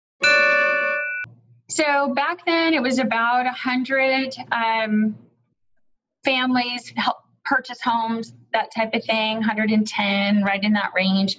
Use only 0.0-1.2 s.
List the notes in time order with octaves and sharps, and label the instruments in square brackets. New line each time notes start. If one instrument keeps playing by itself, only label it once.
[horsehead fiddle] C#5 D5 [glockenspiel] F#6 D7 E7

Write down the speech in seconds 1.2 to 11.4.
So back then it was about a hundred um, families help purchase homes, that type of thing, 110, right in that range.